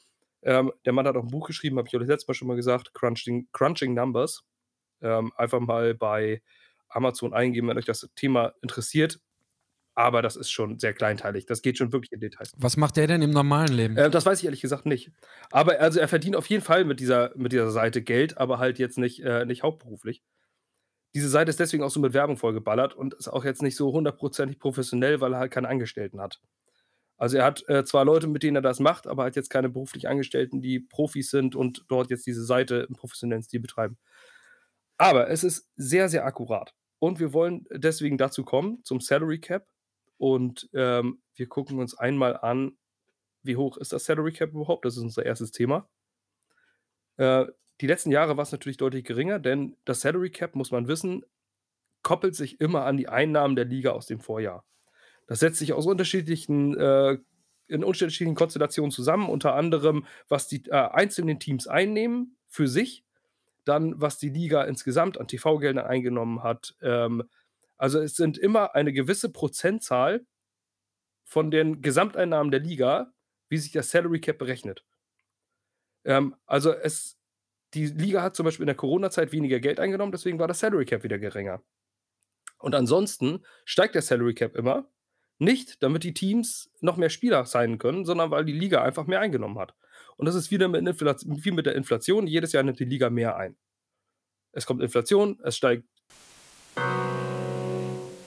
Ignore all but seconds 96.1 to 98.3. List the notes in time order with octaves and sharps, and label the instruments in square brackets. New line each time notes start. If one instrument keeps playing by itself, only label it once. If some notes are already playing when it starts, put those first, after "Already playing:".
[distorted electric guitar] C2 [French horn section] F#2 F#4 [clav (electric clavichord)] F#3 B3 [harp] C5